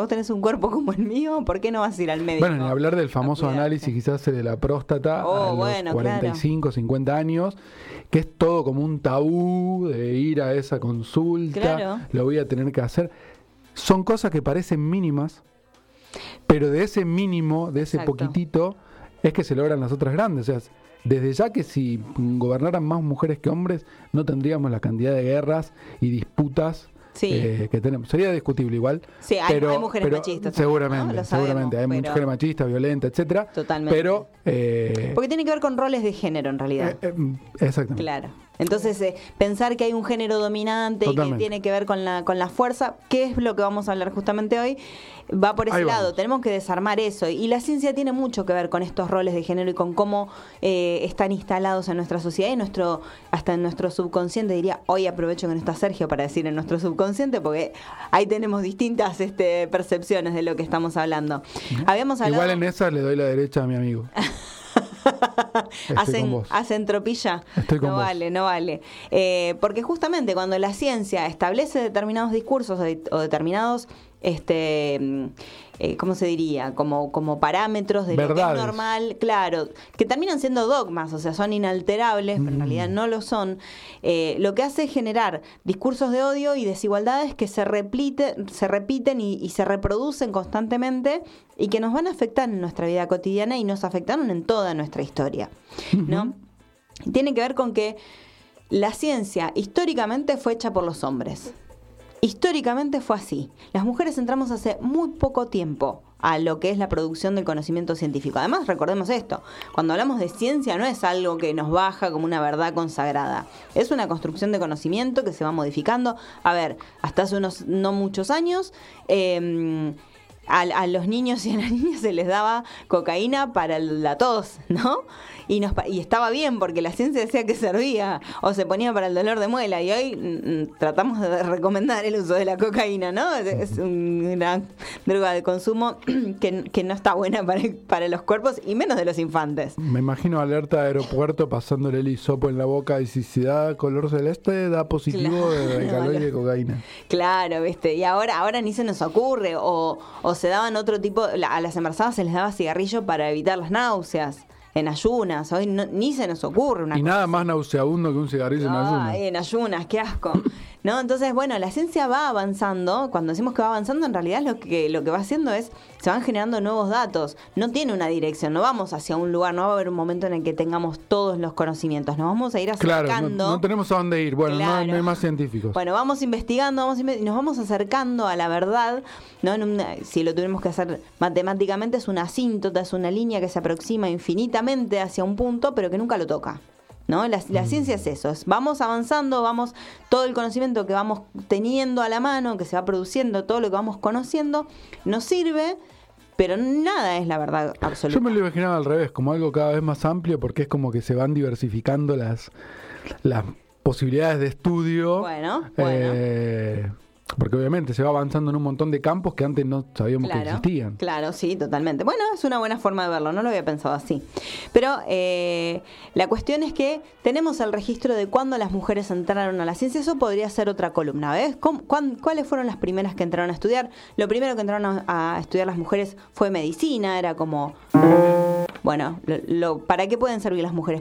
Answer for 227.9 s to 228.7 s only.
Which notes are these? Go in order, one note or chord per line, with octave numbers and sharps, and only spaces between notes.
D#3
E3
F3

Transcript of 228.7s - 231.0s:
Bueno, lo, ¿para qué pueden servir las mujeres?